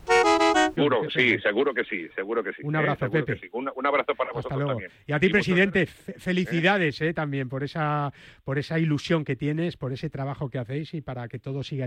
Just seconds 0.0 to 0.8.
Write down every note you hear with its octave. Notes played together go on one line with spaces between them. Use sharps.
F#4 A#4
E4 G#4
E4 G#4
D#4 F#4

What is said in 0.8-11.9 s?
Seguro, sí, seguro que sí, seguro que sí. Un abrazo, Pepe. Un, abrazo para vosotros también. Y a ti, presidente, felicidades también por esa, por esa ilusión que tienes, por ese trabajo que hacéis y para que todo siga